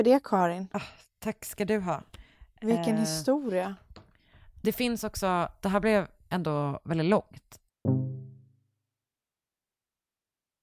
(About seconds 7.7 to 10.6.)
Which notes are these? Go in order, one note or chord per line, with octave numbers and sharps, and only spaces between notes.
G#2 C3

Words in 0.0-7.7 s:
det Karin. ah, tack ska du ha. Vilken Eh, historia. Det finns också, det här blev ändå väldigt långt,